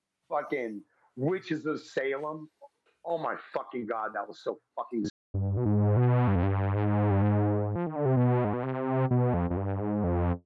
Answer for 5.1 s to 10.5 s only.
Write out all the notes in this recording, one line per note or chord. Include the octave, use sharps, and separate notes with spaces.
G2
B2
G#2
B2
G2
F2
G2
G#2
G2
G#2
F3
D#3
D3
C3
B2
G#2
B2
C3
B2
F2
F2
G2
G#2
F2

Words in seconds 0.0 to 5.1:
Fucking Witches of Salem. Oh my fucking god, that was so fucking mm.